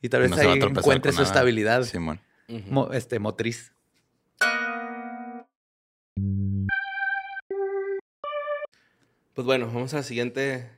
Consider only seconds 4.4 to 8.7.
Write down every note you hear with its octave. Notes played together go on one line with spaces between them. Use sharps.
A#3 B3 D#5 F#6
G2
G5
G4
D5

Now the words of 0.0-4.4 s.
Y tal vez no se va ahí a tropezar encuentre su nada. estabilidad Simón. mo- este, motriz.